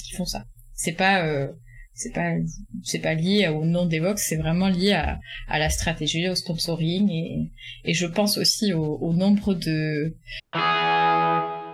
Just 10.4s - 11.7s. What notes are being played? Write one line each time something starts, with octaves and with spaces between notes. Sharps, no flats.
E3 G#4